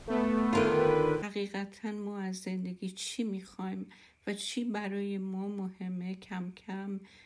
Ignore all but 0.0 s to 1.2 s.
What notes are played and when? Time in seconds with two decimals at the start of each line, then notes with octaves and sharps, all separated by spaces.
0.08 A3 B3
0.53 D3 D#3 F4
0.78 B4